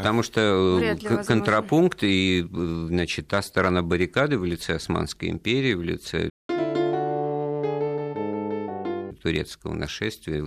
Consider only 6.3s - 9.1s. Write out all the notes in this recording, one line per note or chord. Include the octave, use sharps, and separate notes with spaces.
F4
D3 E4
F4
F#4
G#4
A4
A4
G#2 A4
A4
A4
G2 F#4
F4